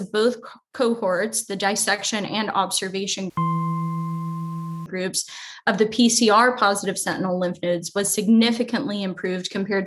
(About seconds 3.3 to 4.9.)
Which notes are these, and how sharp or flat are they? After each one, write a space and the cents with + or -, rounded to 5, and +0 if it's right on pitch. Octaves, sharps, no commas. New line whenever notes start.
E3 +0 C6 +0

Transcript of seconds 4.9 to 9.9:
groups of the PCR positive sentinel lymph nodes, was significantly improved compared